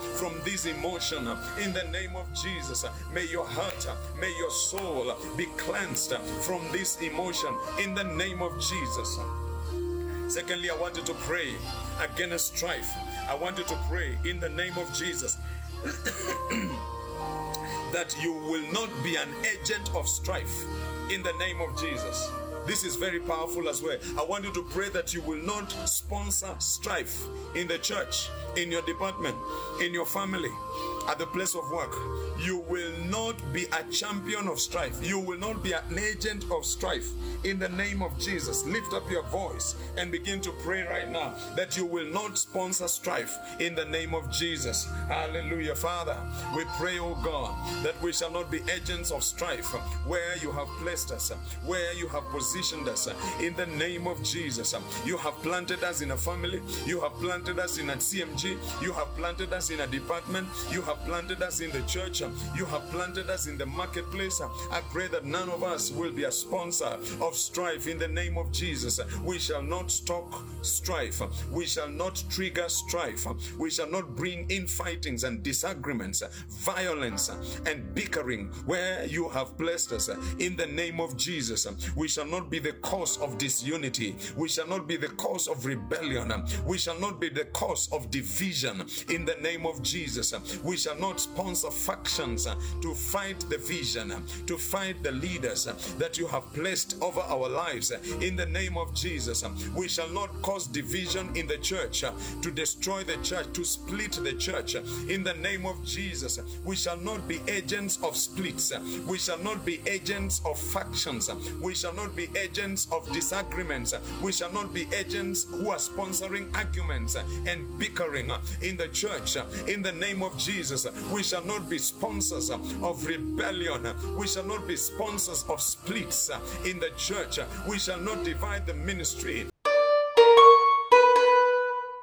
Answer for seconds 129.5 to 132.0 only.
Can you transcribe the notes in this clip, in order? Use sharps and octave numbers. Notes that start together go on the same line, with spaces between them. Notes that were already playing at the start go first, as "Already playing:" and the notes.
D5
A#4
C#6
B4
B4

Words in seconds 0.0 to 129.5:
from this emotion in the name of Jesus. May your heart, may your soul be cleansed from this emotion in the name of Jesus. Secondly, I want you to pray against strife. I want you to pray in the name of Jesus that you will not be an agent of strife in the name of Jesus. This is very powerful as well. I want you to pray that you will not sponsor strife in the church, in your department, in your family, at the place of work. You will not be a champion of strife. You will not be an agent of strife. In the name of Jesus, lift up your voice and begin to pray right now that you will not sponsor strife in the name of Jesus. Hallelujah. Father, we pray, oh God, that we shall not be agents of strife where you have placed us, where you have positioned us. In the name of Jesus, you have planted us in a family, you have planted us in a CMG, you have planted us in a department, you have planted us in the church, you have planted us in the marketplace. I pray that none of us will be a sponsor of strife in the name of Jesus. We shall not stoke strife. We shall not trigger strife. We shall not bring infightings and disagreements, violence and bickering where you have blessed us in the name of Jesus. We shall not be the cause of disunity. We shall not be the cause of rebellion. We shall not be the cause of division in the name of Jesus. We shall not sponsor factions to fight the vision, to fight the leaders that you have placed over our lives in the name of Jesus. We shall not cause division in the church to destroy the church, to split the church in the name of Jesus. We shall not be agents of splits. We shall not be agents of factions. We shall not be agents of disagreements. We shall not be agents who are sponsoring arguments and bickering in the church in the name of Jesus. We shall not be sponsors of rebellion. We shall not be sponsors of splits in the church. We shall not divide the ministry.